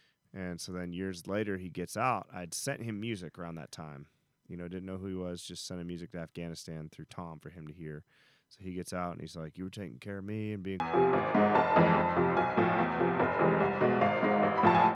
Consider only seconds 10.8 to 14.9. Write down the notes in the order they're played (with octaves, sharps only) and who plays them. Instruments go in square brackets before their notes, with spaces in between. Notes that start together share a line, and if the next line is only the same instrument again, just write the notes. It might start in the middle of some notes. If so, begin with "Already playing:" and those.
Already playing: [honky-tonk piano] E2 G#5
C3 F3
G#1
G#2 G#3
F1 A5
F2 E3 G#3
F2
C3 F3
B1 G#5
A2 F3
E2
C3 F3
F1
F2 C3 E3 G#3
C2
B2 G#3
G#1 F5
G#2 G#3
A1
B5
A2 F3 A5
G#5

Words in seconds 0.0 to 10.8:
And so then years later, he gets out. I'd sent him music around that time. You know, didn't know who he was, just sent him music to Afghanistan through Tom for him to hear. So he gets out and he's like, You were taking care of me and being